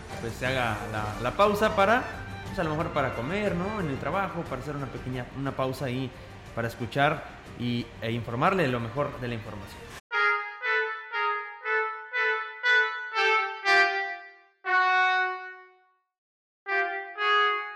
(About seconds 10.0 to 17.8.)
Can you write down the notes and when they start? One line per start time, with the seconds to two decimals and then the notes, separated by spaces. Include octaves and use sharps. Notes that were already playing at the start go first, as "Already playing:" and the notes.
10.11 G#4 A#4
10.62 A4 B4
11.13 G#4 A#4
11.63 A4 B4
12.14 A4 B4
12.64 A4 B4
13.15 G4 A4
13.66 F4 G4
14.66 F#4
16.68 F4 G4
17.18 F#4 G#4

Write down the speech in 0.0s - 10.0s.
pues se haga la, la pausa para, pues a lo mejor para comer, ¿no? En el trabajo, para hacer una pequeña, una pausa ahí, para escuchar y, e informarle lo mejor de la información.